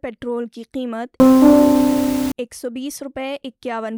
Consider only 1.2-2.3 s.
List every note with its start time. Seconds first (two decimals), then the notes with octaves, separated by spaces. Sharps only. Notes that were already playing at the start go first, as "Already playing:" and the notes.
Already playing: C4
1.42 D4